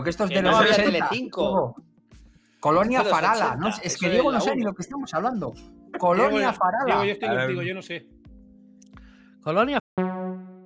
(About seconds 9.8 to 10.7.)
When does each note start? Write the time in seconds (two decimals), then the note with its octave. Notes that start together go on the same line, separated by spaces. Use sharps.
9.98 F#3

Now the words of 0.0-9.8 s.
que estos de los no Telecinco. Colonia Farala, ¿no? Es que Diego no sé ni lo que estamos hablando. Colonia Farala. Diego, yo estoy contigo, yo no sé. Colonia